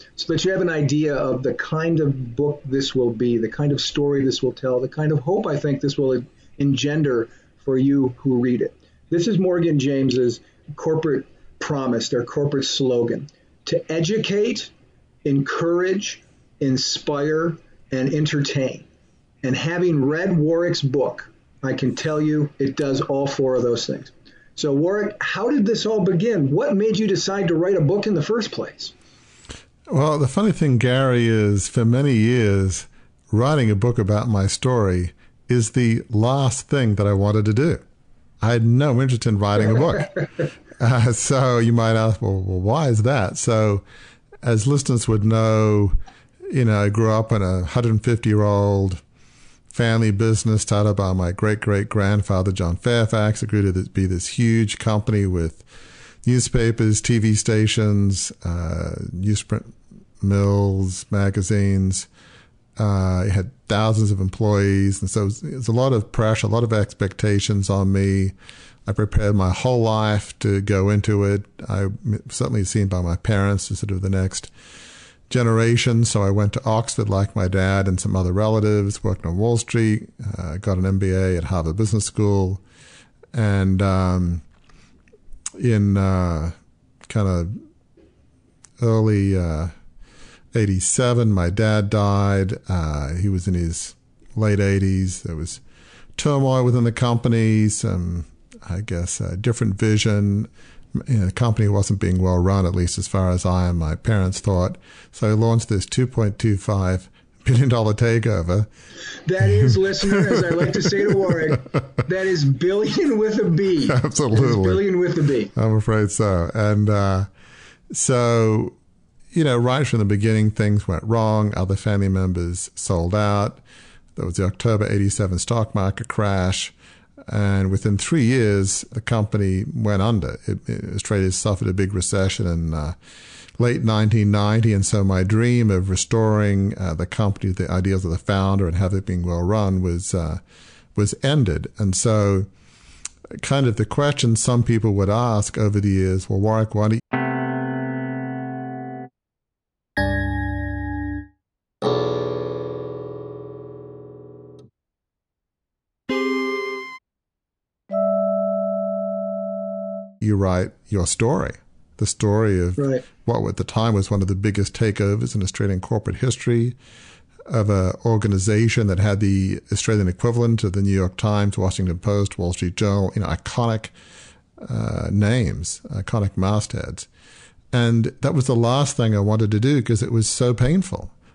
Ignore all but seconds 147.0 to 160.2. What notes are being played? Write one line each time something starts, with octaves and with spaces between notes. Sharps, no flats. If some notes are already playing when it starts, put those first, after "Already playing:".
C3 A3 B3
C#2 G2 D4 G#5 G#6 A#6
B1 E2
C4 G4 G#4 C6
G3 D5 E5 E6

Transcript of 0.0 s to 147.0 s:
so that you have an idea of the kind of book this will be, the kind of story this will tell, the kind of hope I think this will engender for you who read it. This is Morgan James's corporate promise, their corporate slogan to educate, encourage, inspire, and entertain. And having read Warwick's book, I can tell you it does all four of those things. So, Warwick, how did this all begin? What made you decide to write a book in the first place? Well, the funny thing, Gary, is for many years, writing a book about my story is the last thing that I wanted to do. I had no interest in writing a book. uh, so you might ask, well, well, why is that? So, as listeners would know, you know, I grew up in a 150 year old family business started by my great great grandfather, John Fairfax. It grew to be this huge company with newspapers, TV stations, uh, newsprint mills, magazines. Uh, it had thousands of employees. And so it was a lot of pressure, a lot of expectations on me. I prepared my whole life to go into it. I certainly seen by my parents as sort of the next generation. So I went to Oxford like my dad and some other relatives, worked on Wall Street, uh, got an MBA at Harvard Business School. And um, in uh, kind of early uh, 87, my dad died. Uh, he was in his late 80s. There was turmoil within the company, some, I guess, a different vision you know, the company wasn't being well run, at least as far as I and my parents thought. So I launched this 2.25 billion dollar takeover. That is, listener, as I like to say to Warwick, that is billion with a B. Absolutely. billion with a B. I'm afraid so. And uh, so you know, right from the beginning, things went wrong. Other family members sold out. There was the October 87 stock market crash. And within three years, the company went under. It, it, Australia suffered a big recession in uh, late 1990. And so my dream of restoring uh, the company, the ideals of the founder and have it being well run was, uh, was ended. And so kind of the question some people would ask over the years, well, Warwick, why don't